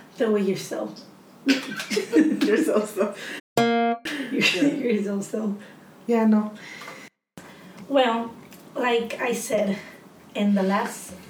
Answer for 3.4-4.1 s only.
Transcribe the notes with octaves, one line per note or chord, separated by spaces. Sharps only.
A#3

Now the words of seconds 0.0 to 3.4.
the way you're so. You're so so.